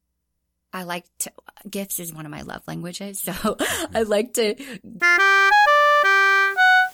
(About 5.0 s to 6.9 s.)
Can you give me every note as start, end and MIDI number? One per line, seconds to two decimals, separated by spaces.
5.02 5.17 65
5.19 5.51 67
5.51 5.62 80
5.67 6.03 74
6.04 6.49 67
6.58 6.82 78